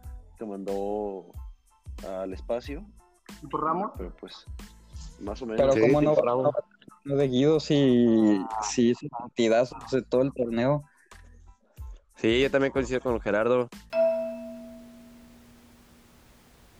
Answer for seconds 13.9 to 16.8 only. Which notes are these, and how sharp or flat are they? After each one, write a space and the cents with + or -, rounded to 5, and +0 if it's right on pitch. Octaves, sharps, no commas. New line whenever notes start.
A#3 +40 E5 -10